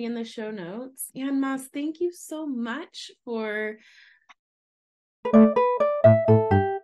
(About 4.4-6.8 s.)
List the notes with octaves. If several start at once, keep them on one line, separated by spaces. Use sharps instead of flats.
B4
A3 D5
B4
D5
A2 E5
A2 A4
G2 G4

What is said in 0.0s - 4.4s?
in the show notes. Anne Moss, thank you so much for